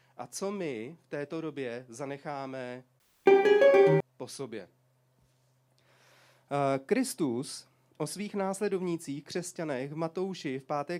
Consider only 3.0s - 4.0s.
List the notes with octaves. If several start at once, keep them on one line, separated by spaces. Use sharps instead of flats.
G4
G#4
C#5
G4
D#3